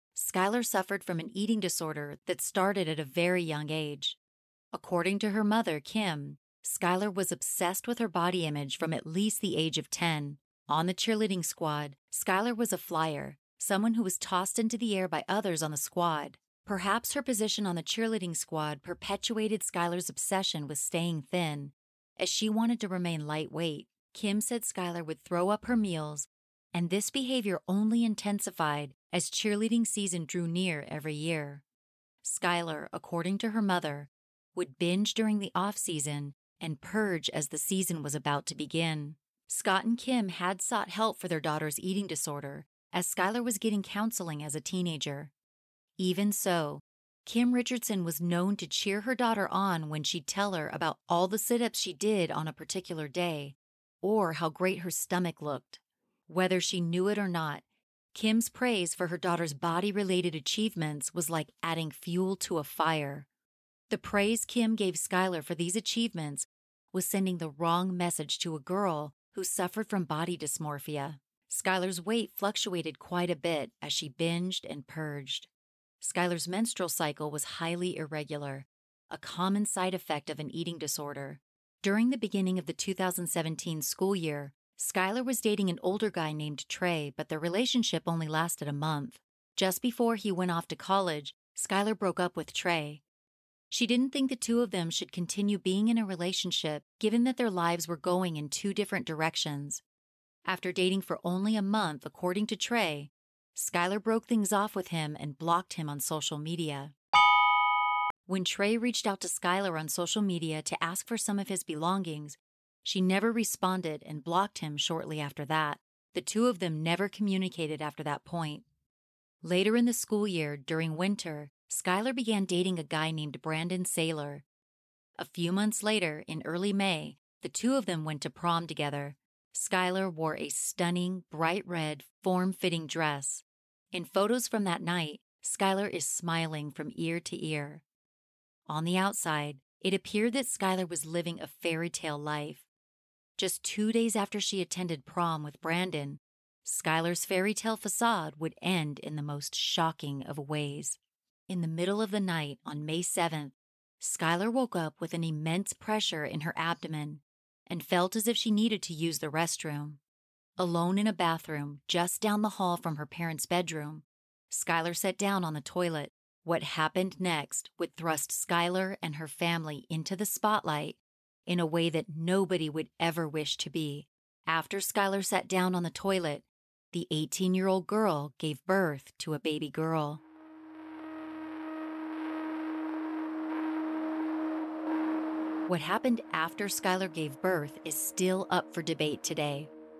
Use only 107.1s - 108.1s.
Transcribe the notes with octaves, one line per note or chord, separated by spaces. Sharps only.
G#5 B5 D#6 C#7 F#7 G7